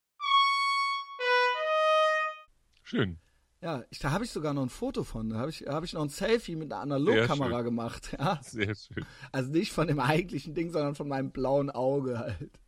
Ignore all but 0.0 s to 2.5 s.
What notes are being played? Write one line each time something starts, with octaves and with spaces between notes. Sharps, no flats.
C#6
B4
D#5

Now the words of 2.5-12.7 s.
Schön. Ja, ich, da habe ich sogar noch ein Foto von. Da habe ich, hab ich noch ein Selfie mit einer Analogkamera gemacht. Ja. Sehr schön. Also nicht von dem eigentlichen Ding, sondern von meinem blauen Auge halt.